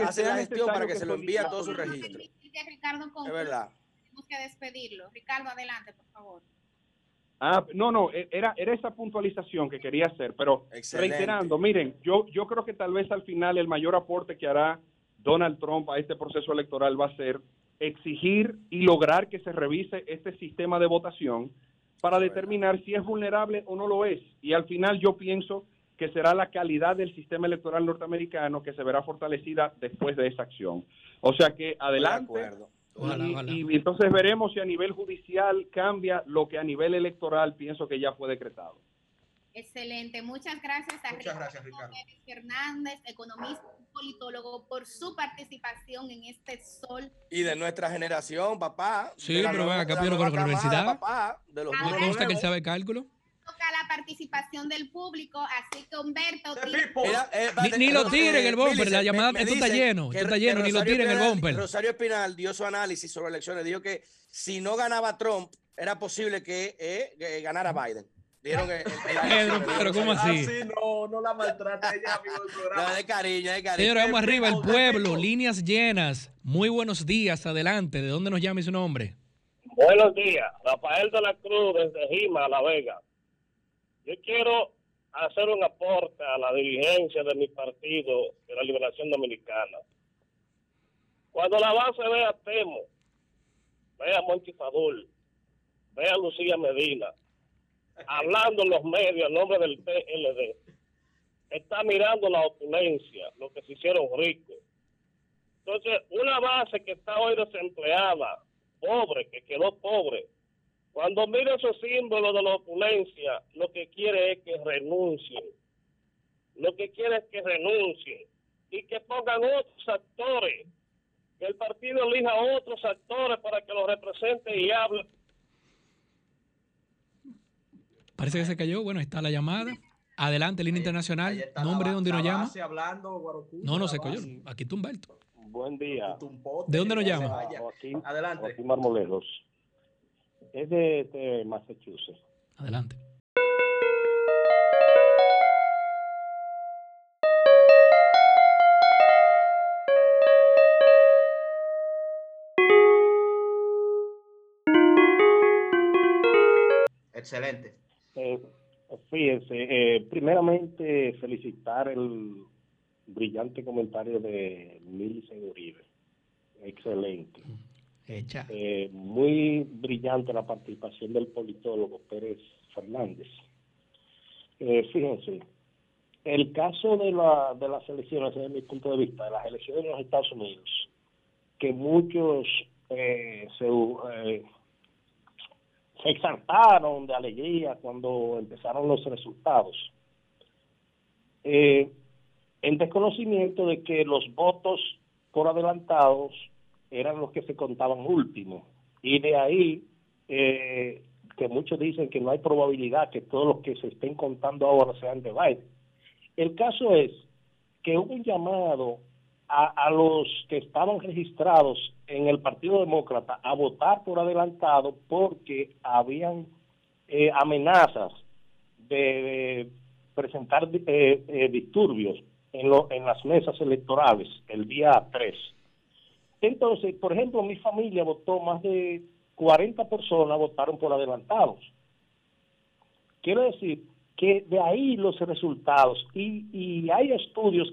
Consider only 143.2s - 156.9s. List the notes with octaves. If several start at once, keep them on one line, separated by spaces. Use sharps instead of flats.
B4
B4
A#4
A#4
D#5
D#5
F5
C#5
D#5
C#5
B4
F#5
F#5
F5
D#5
C#5
D#5
F5
F#5
F5
F5
F#5
F5
D#5
F5
C#5
D#5
D#5
C#5
D#5
C#5
D#5
F#4
G#4
D#4
F4
F#4
G#4
F#4
F4
F#4
F4
A#4
G#4
A#4
C#5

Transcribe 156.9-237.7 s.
Excelente. Eh, fíjense, eh, primeramente felicitar el brillante comentario de Millicent Uribe. excelente. Hecha. Eh, muy brillante la participación del politólogo Pérez Fernández. Eh, fíjense, el caso de, la, de las elecciones, desde mi punto de vista, de las elecciones en los Estados Unidos, que muchos eh, se, eh, se exaltaron de alegría cuando empezaron los resultados. Eh, en desconocimiento de que los votos por adelantados eran los que se contaban último. Y de ahí eh, que muchos dicen que no hay probabilidad que todos los que se estén contando ahora sean de Biden. El caso es que hubo un llamado a, a los que estaban registrados en el Partido Demócrata a votar por adelantado porque habían eh, amenazas de, presentar eh, eh, disturbios en, lo- en las mesas electorales el día 3. Entonces, por ejemplo, mi familia votó, más de 40 personas votaron por adelantados. Quiero decir que de ahí los resultados, y, y hay estudios